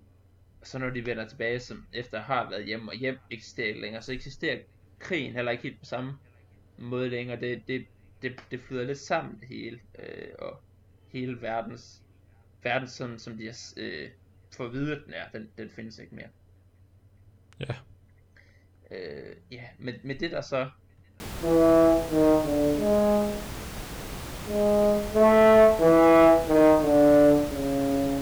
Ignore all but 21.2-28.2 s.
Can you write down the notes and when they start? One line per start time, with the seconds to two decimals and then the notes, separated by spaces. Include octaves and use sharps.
21.43 E3
22.11 D#3
22.44 D3
22.77 G#3
24.46 G#3
25.14 A3
25.80 E3
26.48 D#3
26.81 D3
27.50 C#3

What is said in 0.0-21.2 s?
så når de vender tilbage, som efter at have været hjemme, og hjem eksisterer ikke længere, så eksisterer krigen heller ikke helt på samme måde længere, det, det, det, det flyder lidt sammen det hele, øh, og hele verdens, verden sådan, som de har øh, får at vide, at den er, den, den findes ikke mere. Ja. Øh, ja, med, med det der så,